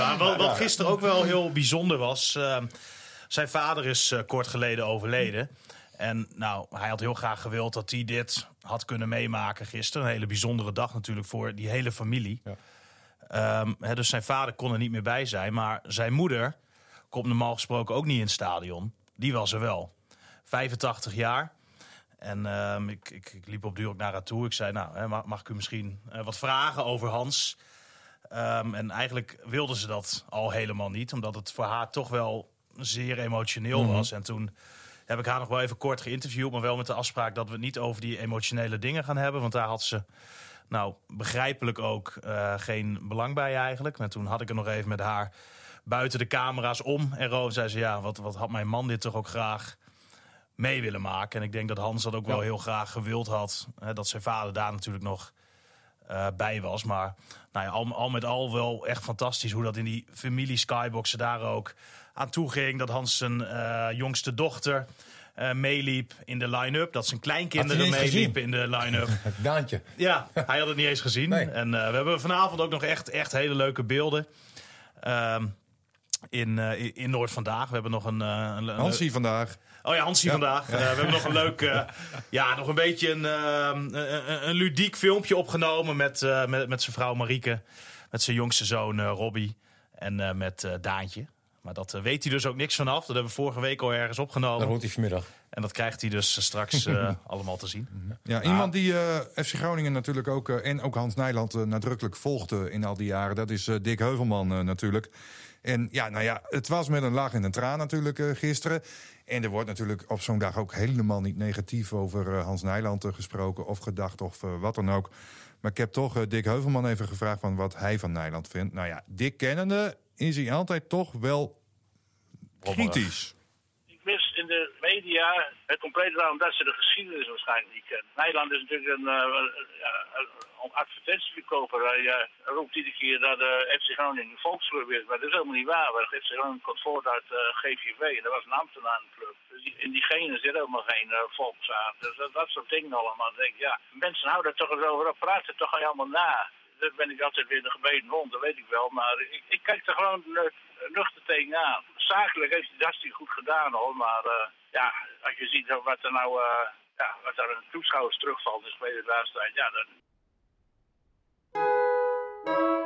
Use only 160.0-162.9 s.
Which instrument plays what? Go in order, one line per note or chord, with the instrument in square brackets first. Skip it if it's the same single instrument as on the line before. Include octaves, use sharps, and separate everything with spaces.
[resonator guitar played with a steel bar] G#4 [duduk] B4
[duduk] E4 [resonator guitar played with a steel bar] C#5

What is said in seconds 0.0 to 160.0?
Maar wat, wat gisteren ook wel heel bijzonder was. ehm, zijn vader is eh, kort geleden overleden. En nou, hij had heel graag gewild dat hij dit had kunnen meemaken gisteren. Een hele bijzondere dag natuurlijk voor die hele familie. Ehm, hè, dus zijn vader kon er niet meer bij zijn. Maar zijn moeder komt normaal gesproken ook niet in het stadion. Die was er wel. 85 jaar. En ehm, ik, ik, ik liep op duur ook naar haar toe. Ik zei, nou, mag, mag ik u misschien eh, wat vragen over Hans? Ehm, en eigenlijk wilde ze dat al helemaal niet. Omdat het voor haar toch wel zeer emotioneel was. En toen heb ik haar nog wel even kort geïnterviewd. Maar wel met de afspraak dat we het niet over die emotionele dingen gaan hebben. Want daar had ze, nou, begrijpelijk ook eh, geen belang bij eigenlijk. En toen had ik het nog even met haar buiten de camera's om. En Ro zei ze, ja, wat, wat had mijn man dit toch ook graag mee willen maken. En ik denk dat Hans dat ook wel heel graag gewild had. Hè, dat zijn vader daar natuurlijk nog eh, bij was. Maar nou ja, al, al met al wel echt fantastisch hoe dat in die familie Skyboxen daar ook aan toe ging. Dat Hans zijn eh, jongste dochter eh, meeliep in de line-up. Dat zijn kleinkinderen meeliepen in de line-up. Daantje. Ja, hij had het niet eens gezien. Nee. En we hebben vanavond ook nog echt, echt hele leuke beelden. Ehm, in, eh, in- in Noord vandaag. We hebben nog een. eh, een, Hansie vandaag. Oh ja, Hansie vandaag. Eh, we hebben nog een leuk, ja, nog een beetje een, een, ludiek filmpje opgenomen met, met, met zijn vrouw Marieke. Met zijn jongste zoon Robbie. En met Daantje. maar dat weet hij dus ook niks vanaf. Dat hebben we vorige week al ergens opgenomen. Dat hoort hij vanmiddag. En dat krijgt hij dus straks allemaal te zien. Ja, iemand die FC Groningen natuurlijk ook, en ook Hans Nijland nadrukkelijk volgde in al die jaren, dat is Dick Heuvelman natuurlijk. En ja, nou ja, het was met een lach en een traan natuurlijk eh, gisteren. En er wordt natuurlijk op zo'n dag ook helemaal niet negatief over eh, Hans Nijland eh, gesproken of gedacht of wat dan ook. Maar ik heb toch Dick Heuvelman even gevraagd van wat hij van Nijland vindt. Nou ja, Dick kennende is hij altijd toch wel kritisch. Ik mis in de media het complete verhaal omdat ze de geschiedenis waarschijnlijk niet kennen. Nederland is natuurlijk een, uh, ja, een advertentieverkoper. Hij uh, roept iedere keer dat de uh, FC Groningen een volksclub is. Maar dat is helemaal niet waar. Want FC Groningen komt voort uit uh, GVV. Dat was een ambtenarenclub. Dus in diegene zit helemaal geen volksaard. Dus dat, soort dingen allemaal. Denk ja, mensen houden er toch eens over op. Praten toch allemaal na. Dat ben ik altijd weer de gebeten rond, dat weet ik wel. Maar ik, ik kijk er gewoon nuchter tegenaan. Zakelijk heeft hij dat goed gedaan hoor. Maar ja, als je ziet wat er nou ja, wat er een toeschouwers terugvalt in de wedstrijd, ja, dan